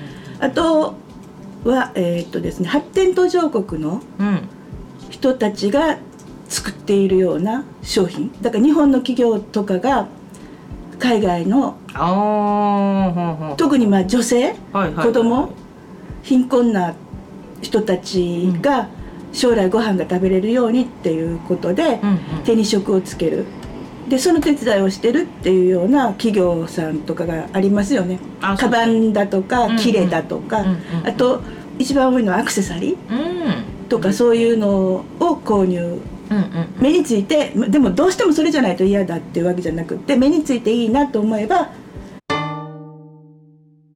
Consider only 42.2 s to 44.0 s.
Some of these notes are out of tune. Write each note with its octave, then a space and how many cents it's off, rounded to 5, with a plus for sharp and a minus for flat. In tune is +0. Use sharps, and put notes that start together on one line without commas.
D#3 +0 D4 +0 D5 +40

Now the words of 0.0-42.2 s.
あとはえーっとですね発展途上国のうん。人たちが作っているような商品。だから日本の企業とかが海外の特にまあ女性はいはい子供貧困な人たちが将来ご飯が食べれるようにっていうことで手に職をつけるでその手伝いをしてるっていうような企業さんとかがありますよね。あカバンだとかキレだとか、うんうんあと一番多いのはアクセサリー。うん。とかそういうのを購入。うんうん目についてでもどうしてもそれじゃないと嫌だっていうわけじゃなくって目についていいなと思えば